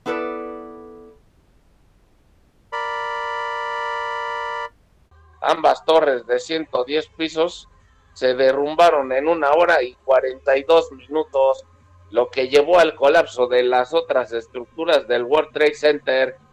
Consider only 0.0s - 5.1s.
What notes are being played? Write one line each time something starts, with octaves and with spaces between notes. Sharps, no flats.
B3 E4 A4 B4 D5
A#4 D5 B5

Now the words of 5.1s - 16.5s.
Ambas torres de 110 pisos se derrumbaron en una hora y 42 minutos lo que llevó al colapso de las otras estructuras del World Trade Center,